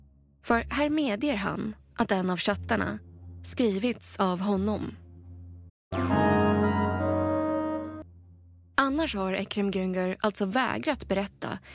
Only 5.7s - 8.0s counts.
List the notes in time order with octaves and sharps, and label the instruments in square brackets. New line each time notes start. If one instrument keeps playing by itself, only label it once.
[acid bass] F#2 [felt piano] C4 F4 E5 [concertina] G4
[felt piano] F#1 D2 G#2 [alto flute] G#3 [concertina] D#5 G#5 A#5
[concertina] A#5 B5 F6
[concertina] D#4 [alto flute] C#5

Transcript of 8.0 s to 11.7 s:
Annars har Ekrem Güngör alltså vägrat berätta